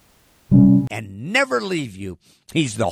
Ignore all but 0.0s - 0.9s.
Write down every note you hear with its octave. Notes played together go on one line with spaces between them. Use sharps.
C3 G3 C#4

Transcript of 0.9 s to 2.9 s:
and never leave you. He's the